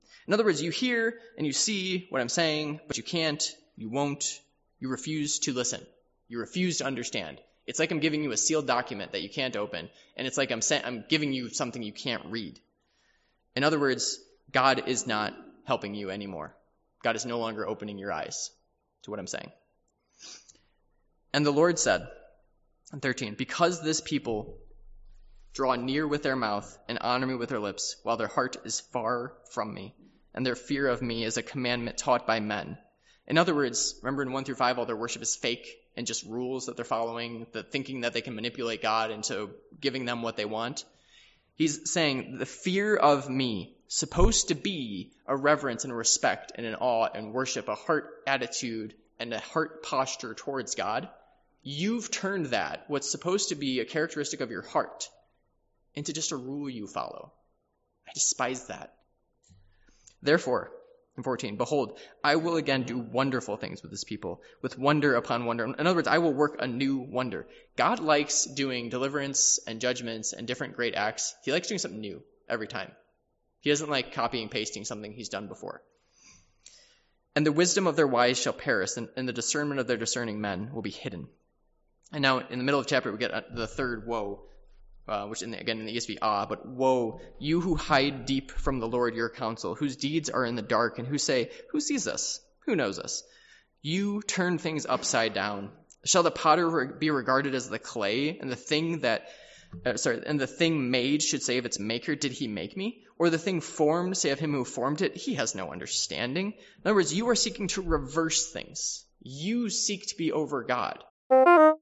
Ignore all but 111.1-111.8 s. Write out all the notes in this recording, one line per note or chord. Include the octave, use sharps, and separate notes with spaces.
C4
F4
D#4